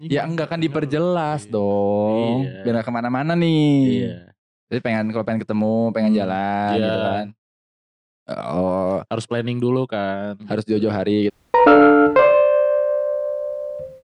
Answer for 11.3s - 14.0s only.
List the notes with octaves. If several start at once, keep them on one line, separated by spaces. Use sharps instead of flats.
B4 A#5
D4 A4 F5 E6 F6
C5 D5